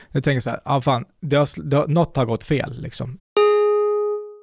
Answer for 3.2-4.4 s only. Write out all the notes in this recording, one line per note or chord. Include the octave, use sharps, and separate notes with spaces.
G#4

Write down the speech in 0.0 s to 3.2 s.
Jag tänker så här, ja fan, det har, det har, något har gått fel liksom.